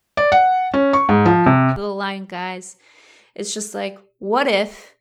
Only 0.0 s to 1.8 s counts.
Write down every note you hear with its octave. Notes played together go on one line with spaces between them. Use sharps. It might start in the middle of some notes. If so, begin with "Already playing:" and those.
D5
F#5
C#4
C#6
G#2
F3
C3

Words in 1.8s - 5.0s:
of the line guys. It's just like, what if